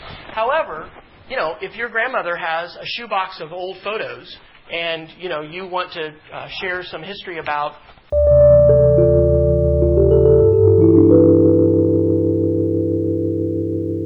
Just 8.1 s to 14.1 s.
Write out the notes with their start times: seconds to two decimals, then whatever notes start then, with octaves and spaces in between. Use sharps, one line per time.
8.12 D2 D5
8.27 C3 D5
8.41 D5
8.50 E3
8.69 C3 A4
8.88 E3
8.98 F4
9.07 D2
9.25 D2
9.45 E3
9.63 D2
9.82 D2 F4
9.97 C3 G4
10.11 A4
10.20 C3
10.25 A4
10.39 G2 A4
10.53 G4
10.59 G2
10.67 F4
10.78 E3 E4
10.95 B3 D4
11.11 B4